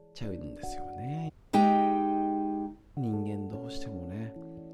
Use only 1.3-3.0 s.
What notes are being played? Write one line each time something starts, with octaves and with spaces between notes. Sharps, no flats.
G#3 D#4 G4 G5